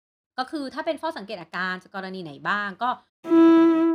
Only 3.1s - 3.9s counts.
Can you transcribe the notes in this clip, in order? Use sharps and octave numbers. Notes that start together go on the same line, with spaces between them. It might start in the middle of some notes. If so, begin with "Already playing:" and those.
E4